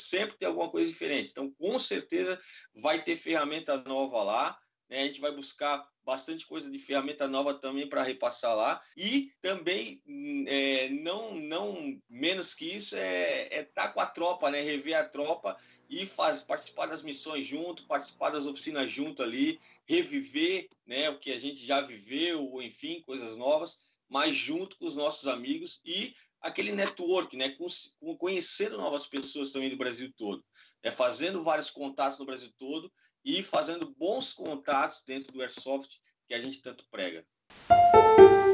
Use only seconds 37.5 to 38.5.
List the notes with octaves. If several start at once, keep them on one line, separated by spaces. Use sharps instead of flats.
F5
A4
G4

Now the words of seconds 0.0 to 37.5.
Sempre tem alguma coisa diferente. Então, com certeza, vai ter ferramenta nova lá. Né? A gente vai buscar bastante coisa de ferramenta nova também para repassar lá. E também, é, não, não menos que isso, é estar é tá com a tropa, né? rever a tropa e faz, participar das missões junto, participar das oficinas junto ali, reviver né, o que a gente já viveu, enfim, coisas novas, mas junto com os nossos amigos e aquele network, né, com, com, conhecendo novas pessoas também do Brasil todo, né, fazendo vários contatos no Brasil todo e fazendo bons contatos dentro do Airsoft que a gente tanto prega.